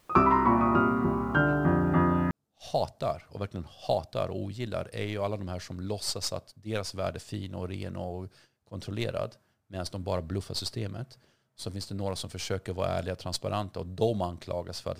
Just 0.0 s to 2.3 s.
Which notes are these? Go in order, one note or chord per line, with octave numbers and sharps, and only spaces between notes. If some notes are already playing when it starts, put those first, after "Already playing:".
D#6
C2 D6 E6
B5
A#5 C6
A#2 B5 C#6
C#6 D#6
C2 D#6 F6
C2
D3 F6 G6
F2
F2